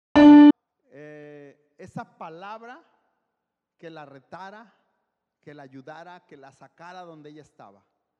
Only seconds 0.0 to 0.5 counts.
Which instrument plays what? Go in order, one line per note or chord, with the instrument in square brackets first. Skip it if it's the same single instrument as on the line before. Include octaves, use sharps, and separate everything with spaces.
[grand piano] D4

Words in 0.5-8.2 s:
eh, esa palabra que la retara, que la ayudara, que la sacara donde ella estaba.